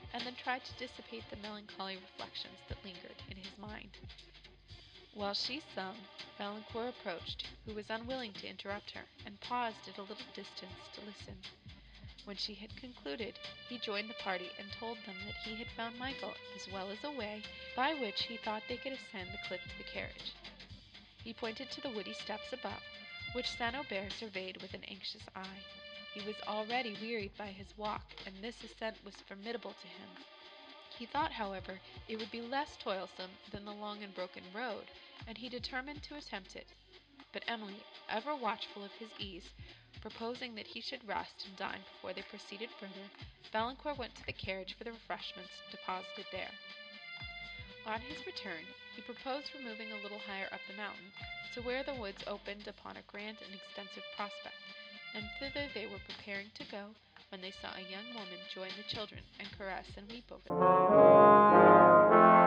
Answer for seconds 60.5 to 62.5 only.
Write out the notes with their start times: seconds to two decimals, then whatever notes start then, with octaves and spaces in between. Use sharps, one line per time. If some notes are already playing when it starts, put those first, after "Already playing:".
Already playing: F2 D3 F3
60.59 F#3
60.89 G#1 F#2 C#3 G#3
61.49 G#1 G#2 F3
62.09 F2 F3 A3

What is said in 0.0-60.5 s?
and then tried to dissipate the melancholy reflections that lingered in his mind. While she sung, Valancourt approached, who was unwilling to interrupt her, and paused at a little distance to listen. When she had concluded, he joined the party, and told them that he had found Michael, as well as a way by which he thought they could ascend the cliff to the carriage. He pointed to the woody steps above, which St. Aubert surveyed with an anxious eye. He was already wearied by his walk, and this ascent was formidable to him. He thought, however, it would be less toilsome than the long and broken road, and he determined to attempt it. But Emily, ever watchful of his ease, proposing that he should rest and dine before they proceeded further, Valancourt went to the carriage for the refreshments deposited there. On his return, he proposed removing a little higher up the mountain, to where the woods opened upon a grand and extensive prospect, and thither they were preparing to go, when they saw a young woman join the children and caress and weep over